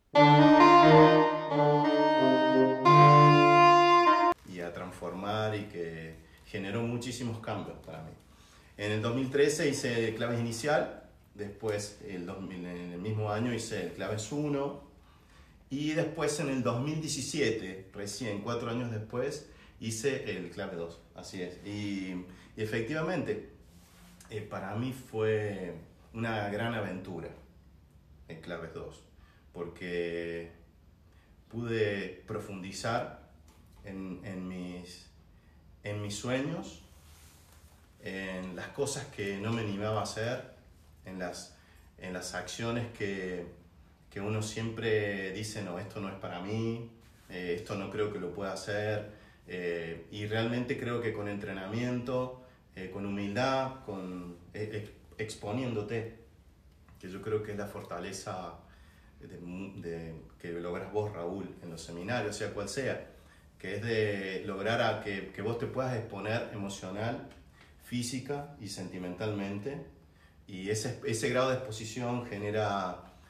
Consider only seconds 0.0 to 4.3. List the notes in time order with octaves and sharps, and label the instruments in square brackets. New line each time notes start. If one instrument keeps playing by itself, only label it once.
[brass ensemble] D3 [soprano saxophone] D4
[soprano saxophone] D#4
F4
[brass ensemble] D#3 [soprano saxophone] D#4
[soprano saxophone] D4
D#4
[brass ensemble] D3 [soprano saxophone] D4
[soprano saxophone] D#4
[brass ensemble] C3
C3
[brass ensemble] D3 [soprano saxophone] F4
[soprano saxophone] D#4
F4